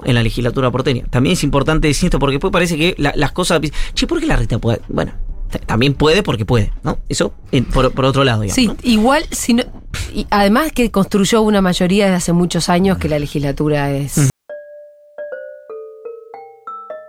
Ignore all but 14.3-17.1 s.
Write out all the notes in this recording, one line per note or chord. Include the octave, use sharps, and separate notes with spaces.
D5
D5
C5
A4
A#4
G5
E6
D#5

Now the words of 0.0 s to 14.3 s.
En la legislatura porteña. También es importante decir esto porque después parece que la- las cosas... Che, ¿por qué la reta puede? Bueno, también puede porque puede, ¿no? Eso por, por otro lado, digamos. Sí, ¿no? igual, si no- y además que construyó una mayoría desde hace muchos años que la legislatura es...